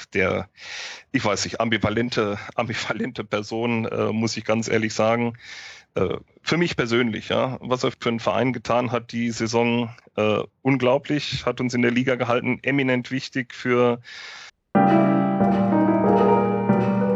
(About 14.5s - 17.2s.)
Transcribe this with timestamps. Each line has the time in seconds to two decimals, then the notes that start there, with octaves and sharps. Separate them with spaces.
14.75 C#3 G3 G4
14.91 E4
15.40 A#2 G3
15.72 D#4
15.88 E4
16.04 A#2 G3 G#4
16.12 A#4
16.20 G#4
16.28 A#4
16.69 B2 G3
17.01 B4